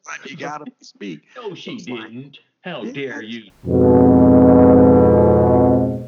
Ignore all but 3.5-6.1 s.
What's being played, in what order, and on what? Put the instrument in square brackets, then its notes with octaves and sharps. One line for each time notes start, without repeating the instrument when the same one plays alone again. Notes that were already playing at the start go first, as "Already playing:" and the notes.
[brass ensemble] F2 G#2 B2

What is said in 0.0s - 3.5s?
you got to speak. No, she It's like- didn't. How dare you?